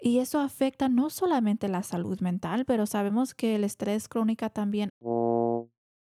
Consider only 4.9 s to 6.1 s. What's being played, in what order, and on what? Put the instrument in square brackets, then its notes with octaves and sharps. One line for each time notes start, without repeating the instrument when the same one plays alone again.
[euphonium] A#2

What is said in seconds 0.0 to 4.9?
Y eso afecta no solamente la salud mental, pero sabemos que el estrés crónica también